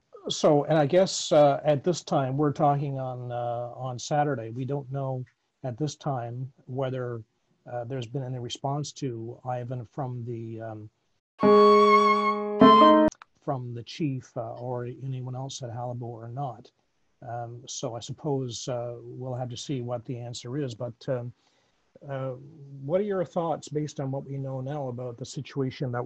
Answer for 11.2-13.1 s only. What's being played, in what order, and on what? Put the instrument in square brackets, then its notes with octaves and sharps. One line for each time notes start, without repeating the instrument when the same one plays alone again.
[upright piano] G#3 [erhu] C#6
[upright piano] A3 [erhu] C6
[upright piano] D#4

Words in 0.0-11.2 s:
So, and I guess uh, at this time we're talking on uh, on Saturday. We don't know at this time whether uh, there's been any response to Ivan from the um,